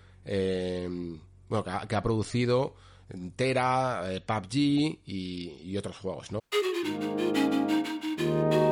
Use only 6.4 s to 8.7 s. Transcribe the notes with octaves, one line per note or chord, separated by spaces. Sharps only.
G#4
F#4
F4
G#2 D#3 A#3 D#4
D#4
F4
C#4
C#4
D#4
D#4
D#4
D#2 D#3 G#3 D#4 F4
F#4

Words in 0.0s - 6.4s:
eh, bueno, que ha, producido Tera, eh, PUBG y, otros juegos, ¿no?